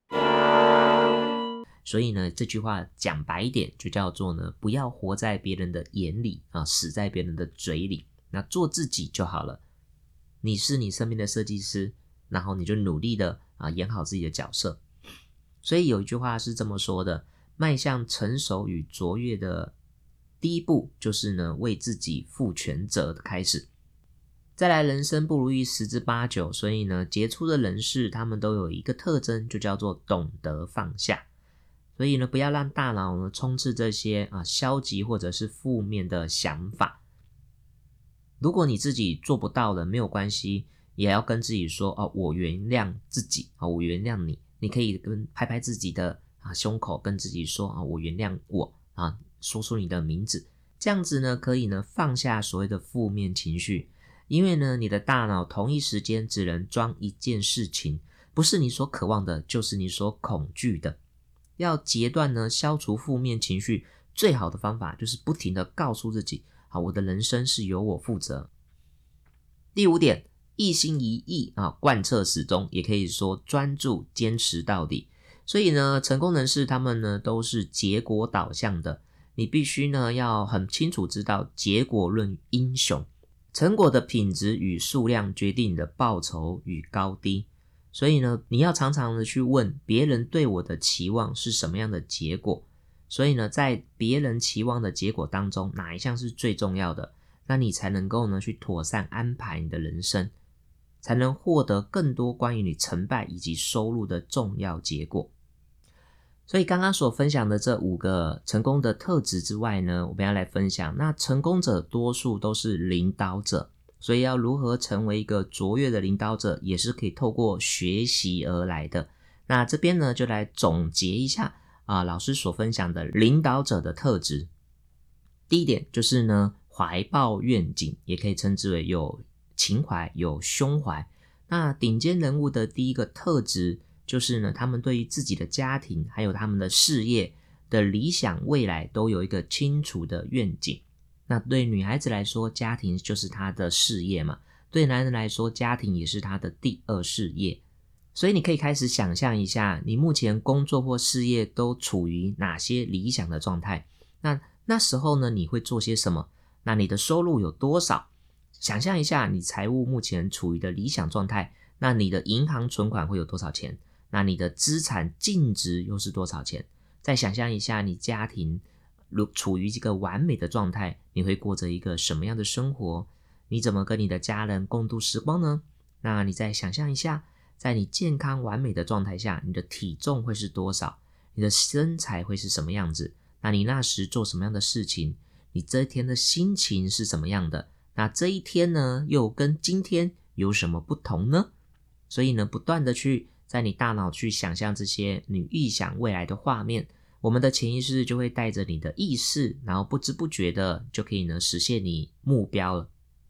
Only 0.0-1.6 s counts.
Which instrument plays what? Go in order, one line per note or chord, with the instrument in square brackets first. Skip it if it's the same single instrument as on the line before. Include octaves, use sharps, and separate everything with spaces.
[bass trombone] D2 [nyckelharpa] A#3 B5 [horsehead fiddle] C#4 D4 [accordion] A#4